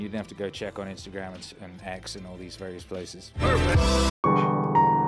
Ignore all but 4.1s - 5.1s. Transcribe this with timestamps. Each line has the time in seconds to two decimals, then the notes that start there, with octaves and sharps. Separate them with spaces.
4.24 E1 E2 D3 G3 C#6
4.75 A#5